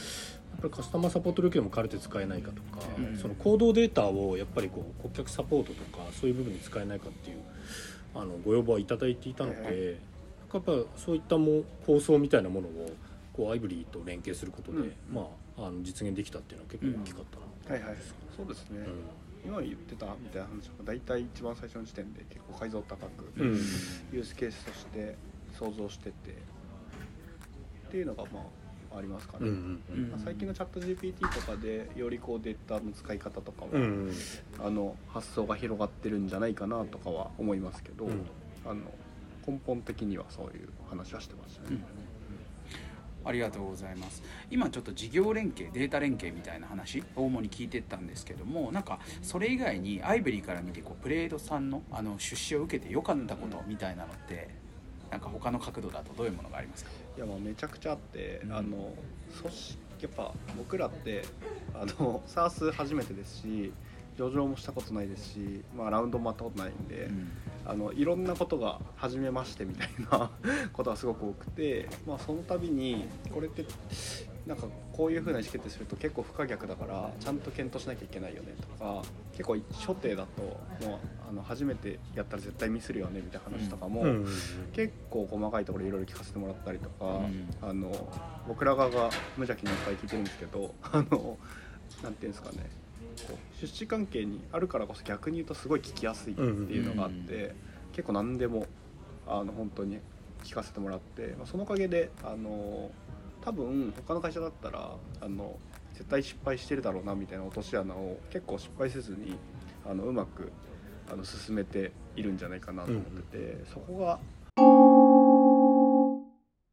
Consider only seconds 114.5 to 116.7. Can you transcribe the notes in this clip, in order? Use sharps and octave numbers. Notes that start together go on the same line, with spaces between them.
A#3 C#4 D4 C5 G5 G#5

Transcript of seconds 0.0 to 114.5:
っぱりカスタマーサポート領域でもカルテ使えないかとか、うん。その行動データをやっぱりこう顧客サポートとかそういう部分に使えないかっていうあのご要望はいただいていたので、はいはいやっぱそういったも構想みたいなものをこうアイブリーと連携することで、うん。まあ、あの実現できたっていうのは結構大きかったな、はいはい、そうですね、うん。今言ってたみたいな話は大体一番最初の時点で結構解像度高く、うん。ユースケースとして想像してて っていうのがまあありますかね、うんうんまあ最近のチャット GPT とかでよりこうデータの使い方とかは、うんうん。あの発想が広がってるんじゃないかなとかは思いますけど、うん。あの根本的にはそういう話はしてましたね。ありがとうございます。今ちょっと事業連携データ連携みたいな話を主に聞いてったんですけどもなんかそれ以外にアイブリーから見てこうプレードさんのあの出資を受けてよかったことみたいなのってなんか他の角度だとどういうものがありますか？いやまあめちゃくちゃあって、うん。あの組織やっぱ僕らって あの SARS 初めてですし 上場もしたことないですし、まあ、ラウンドも回ったことないんで、うん。あのいろんなことが初めましてみたいなことがすごく多くて、まあ、その度にこれってなんかこういうふうな意思決定すると結構不可逆だからちゃんと検討しなきゃいけないよねとか結構初手だともうあの初めてやったら絶対ミスるよねみたいな話とかも、結構細かいところいろいろ聞かせてもらったりとか、うん。あの僕ら側が無邪気にいっぱい聞いてるんですけどあのなんていうんですかねこう出資関係にあるからこそ逆に言うとすごい聞きやすいっていうのがあって、うん結構何でもあの本当に聞かせてもらって、まあ、そのおかげであの多分他の会社だったらあの絶対失敗してるだろうなみたいな落とし穴を結構失敗せずにあのうまくあの進めているんじゃないかなと思ってて、そこが